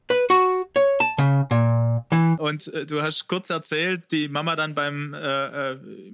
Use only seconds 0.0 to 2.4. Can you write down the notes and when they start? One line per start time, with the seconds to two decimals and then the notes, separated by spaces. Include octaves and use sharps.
0.10 B4
0.30 F#4
0.76 C#5
1.00 A5
1.18 C#3
1.51 A#2
2.12 E3